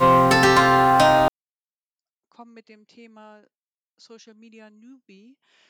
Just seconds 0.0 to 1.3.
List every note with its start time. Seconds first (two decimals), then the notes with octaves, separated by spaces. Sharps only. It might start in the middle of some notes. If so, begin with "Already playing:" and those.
Already playing: C3 F3 C4 F4
0.31 A4
0.43 G4
0.56 F4
1.00 D#4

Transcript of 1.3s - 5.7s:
komme mit dem Thema Social Media Newbie,